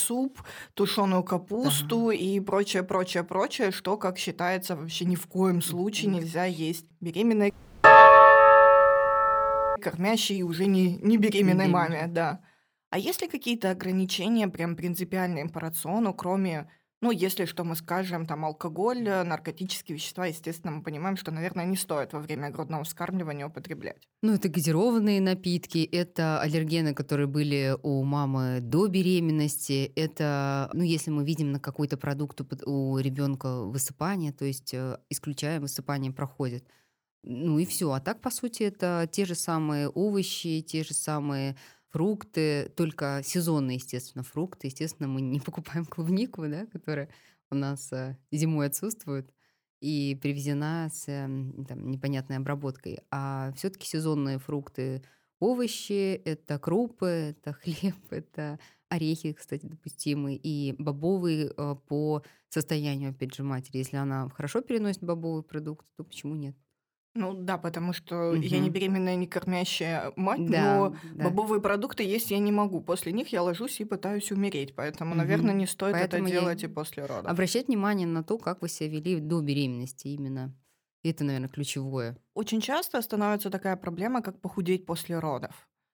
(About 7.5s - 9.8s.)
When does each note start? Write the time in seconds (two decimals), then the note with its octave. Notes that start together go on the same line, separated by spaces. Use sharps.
7.84 A4 C#5 D#5 A5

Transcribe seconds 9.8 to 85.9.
кормящей и уже не, не беременной маме, да. А есть ли какие-то ограничения прям принципиальные по рациону, кроме ну, если что мы скажем, там алкоголь, э, наркотические вещества, естественно, мы понимаем, что, наверное, не стоит во время грудного вскармливания употреблять. Ну, это газированные напитки, это аллергены, которые были у мамы до беременности, это, ну, если мы видим на какой-то продукт у ребенка высыпание, то есть э, исключаем высыпание проходит. Ну и все. А так, по сути, это те же самые овощи, те же самые фрукты, только сезонные, естественно, фрукты. Естественно, мы не покупаем клубнику, да, которая у нас э, зимой отсутствует и привезена с эм, там, непонятной обработкой. А все-таки сезонные фрукты, овощи, это крупы, это хлеб, это орехи, кстати, допустимы, и бобовые э, по состоянию, опять же, матери. Если она хорошо переносит бобовый продукт, то почему нет? Ну да, потому что угу. я не беременная, не кормящая мать, да, но да. бобовые продукты есть я не могу. После них я ложусь и пытаюсь умереть. Поэтому, угу. наверное, не стоит Поэтому это делать и после родов. Обращать внимание на то, как вы себя вели до беременности именно. Это, наверное, ключевое. Очень часто становится такая проблема, как похудеть после родов.